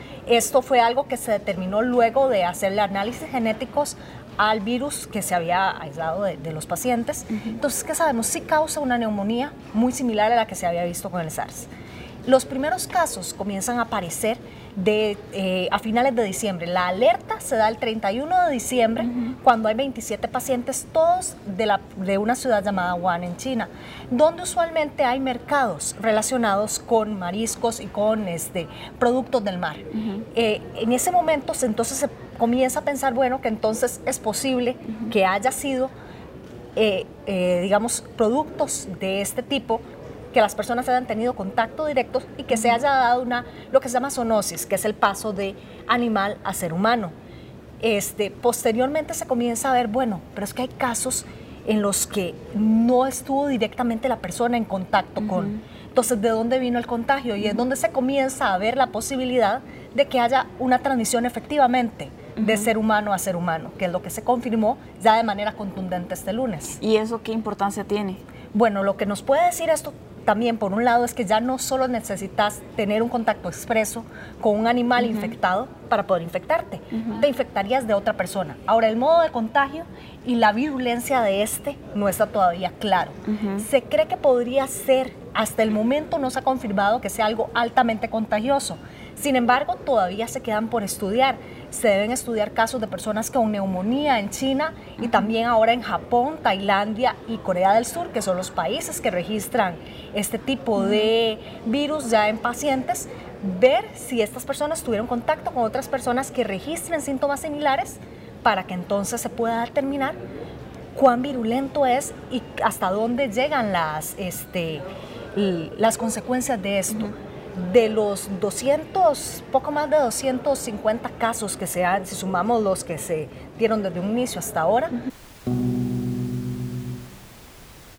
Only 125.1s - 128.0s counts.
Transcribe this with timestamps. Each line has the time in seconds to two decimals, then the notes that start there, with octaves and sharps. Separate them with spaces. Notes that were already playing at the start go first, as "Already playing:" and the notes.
125.47 C2 B2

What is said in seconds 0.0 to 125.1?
Esto fue algo que se determinó luego de hacerle análisis genéticos al virus que se había aislado de, los pacientes. Entonces, ¿qué sabemos? Sí causa una neumonía muy similar a la que se había visto con el SARS. Los primeros casos comienzan a aparecer de, eh, a finales de diciembre. La alerta se da el 31 de diciembre cuando hay 27 pacientes, todos de, la, de una ciudad llamada Wuhan en China, donde usualmente hay mercados relacionados con mariscos y con este, productos del mar. Eh, en ese momento entonces se comienza a pensar, bueno, que entonces es posible que haya sido, eh, digamos, productos de este tipo que las personas hayan tenido contacto directo y que se haya dado una, lo que se llama zoonosis, que es el paso de animal a ser humano. Este, posteriormente se comienza a ver, bueno, pero es que hay casos en los que no estuvo directamente la persona en contacto con. Entonces, ¿de dónde vino el contagio? Y es donde se comienza a ver la posibilidad de que haya una transmisión efectivamente de ser humano a ser humano, que es lo que se confirmó ya de manera contundente este lunes. ¿Y eso qué importancia tiene? Bueno, lo que nos puede decir esto también, por un lado, es que ya no solo necesitas tener un contacto expreso con un animal infectado para poder infectarte, te infectarías de otra persona. Ahora, el modo de contagio y la virulencia de este no está todavía claro. Se cree que podría ser, hasta el momento no se ha confirmado que sea algo altamente contagioso. Sin embargo, todavía se quedan por estudiar. Se deben estudiar casos de personas con neumonía en China y también ahora en Japón, Tailandia y Corea del Sur, que son los países que registran este tipo de virus ya en pacientes. Ver si estas personas tuvieron contacto con otras personas que registren síntomas similares para que entonces se pueda determinar cuán virulento es y hasta dónde llegan las, este, las consecuencias de esto de los 200, poco más de 250 casos que se han, si sumamos los que se dieron desde un inicio hasta ahora,